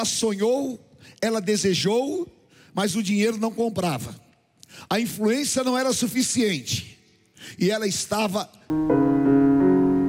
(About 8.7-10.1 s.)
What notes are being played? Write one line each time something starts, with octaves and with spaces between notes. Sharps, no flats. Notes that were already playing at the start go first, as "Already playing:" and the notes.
Already playing: D#3
C#3 B4
C#3
F#3